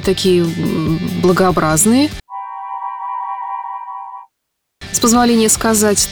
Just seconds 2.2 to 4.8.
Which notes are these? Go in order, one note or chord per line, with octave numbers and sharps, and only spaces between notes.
G5 A#5 B5 C#6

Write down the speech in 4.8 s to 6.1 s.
с позволения сказать,